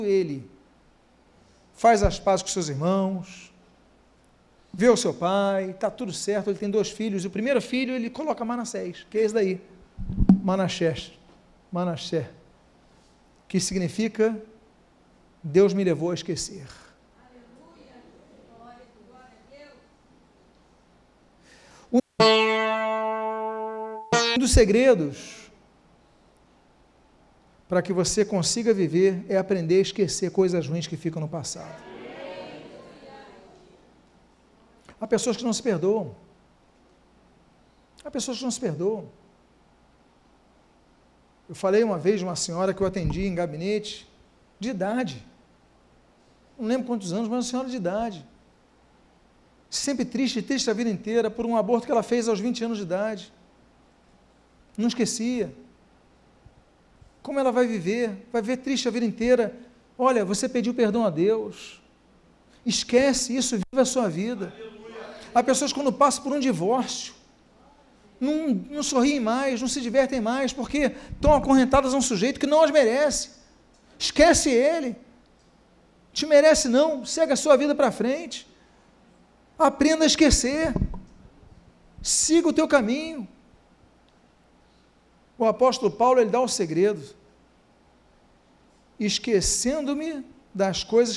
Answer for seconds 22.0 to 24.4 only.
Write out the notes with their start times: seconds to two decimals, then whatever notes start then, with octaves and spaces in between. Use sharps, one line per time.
22.20 A3
24.13 A#3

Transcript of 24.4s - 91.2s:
dos segredos para que você consiga viver é aprender a esquecer coisas ruins que ficam no passado. Há pessoas que não se perdoam. Há pessoas que não se perdoam. Eu falei uma vez de uma senhora que eu atendi em gabinete, de idade. Não lembro quantos anos, mas uma senhora de idade. Sempre triste, triste a vida inteira por um aborto que ela fez aos 20 anos de idade. Não esquecia. Como ela vai viver? Vai viver triste a vida inteira. Olha, você pediu perdão a Deus. Esquece isso, vive a sua vida. Há pessoas quando passam por um divórcio, não, não sorriem mais, não se divertem mais, porque estão acorrentadas a um sujeito que não as merece. Esquece ele. Te merece não, segue a sua vida para frente. Aprenda a esquecer. Siga o teu caminho. O apóstolo Paulo ele dá um segredo. Esquecendo-me das coisas